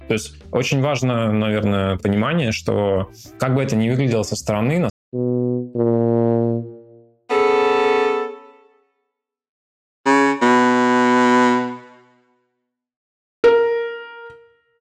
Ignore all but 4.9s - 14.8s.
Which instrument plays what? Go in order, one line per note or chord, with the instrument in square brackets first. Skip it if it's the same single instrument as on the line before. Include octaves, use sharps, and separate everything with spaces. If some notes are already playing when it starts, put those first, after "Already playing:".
[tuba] B2
A#2
[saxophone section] B3 C#4 A4 [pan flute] G#4
[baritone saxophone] C#3
B2
[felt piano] A#4